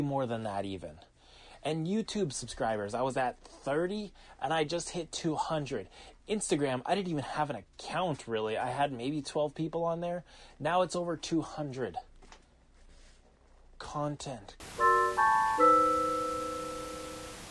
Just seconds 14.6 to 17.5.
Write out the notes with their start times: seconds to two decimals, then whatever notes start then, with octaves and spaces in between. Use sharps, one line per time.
14.78 F#4 A#4 D5 C6 E6 A6
15.17 G#5 A5 B5 C#6 G6 A6
15.57 D#4 B4 C5 E6 B6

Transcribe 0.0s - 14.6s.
more than that even. And YouTube subscribers, I was at 30 and I just hit 200. Instagram, I didn't even have an account really. I had maybe 12 people on there. Now it's over 200. Content,